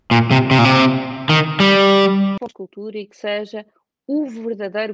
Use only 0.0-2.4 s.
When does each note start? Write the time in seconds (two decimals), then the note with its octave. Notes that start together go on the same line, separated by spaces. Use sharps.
0.11 A#2
0.31 C3
0.51 C3
0.58 A#2
0.65 C3
1.29 D#3
1.60 G3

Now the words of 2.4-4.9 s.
pontos de cultura e que seja o verdadeiro